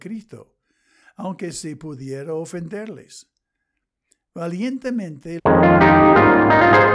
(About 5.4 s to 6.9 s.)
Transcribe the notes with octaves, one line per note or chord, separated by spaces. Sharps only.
F2 D#3 G#3 C#4
F4
D#4 G4
G#2 G3 A#3 C#4 F4
D#4
F4
G#4 C5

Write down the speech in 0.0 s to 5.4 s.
Cristo aunque se pudiera ofenderles. Valientemente